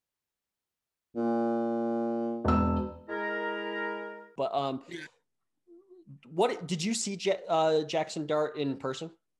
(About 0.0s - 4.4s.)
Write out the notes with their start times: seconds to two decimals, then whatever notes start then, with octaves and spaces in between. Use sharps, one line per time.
1.16 A#2
2.45 E1 E6
3.09 G#3 E4 A#4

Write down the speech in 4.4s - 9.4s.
But um, what did you see J- uh, Jaxson Dart in person?